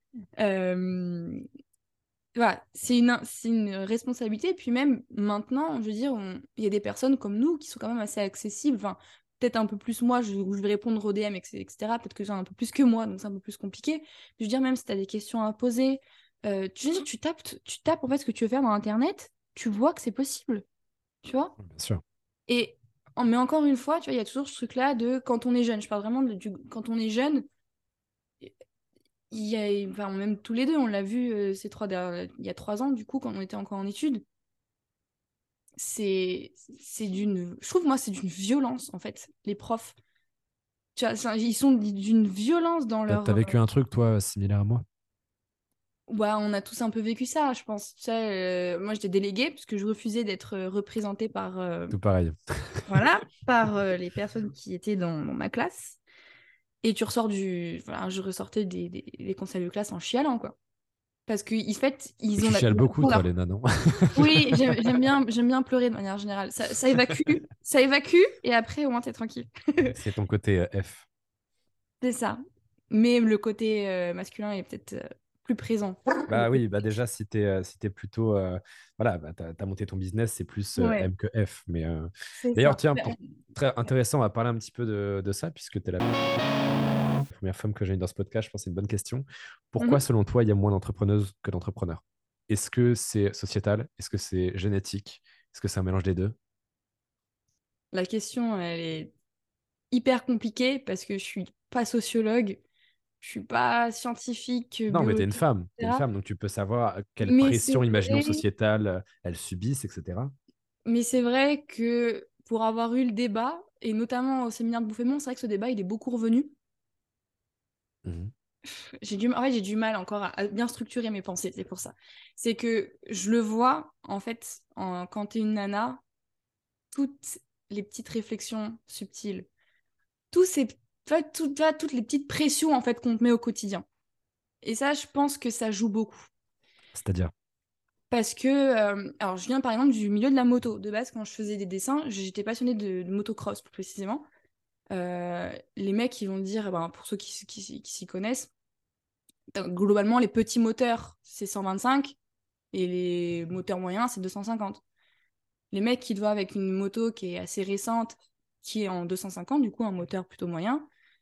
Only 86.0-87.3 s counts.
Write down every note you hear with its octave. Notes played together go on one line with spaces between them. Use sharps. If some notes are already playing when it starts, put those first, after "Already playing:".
Already playing: A#2 F#3 A#3 C#4
C#5
C#3 A3 C#4 D#5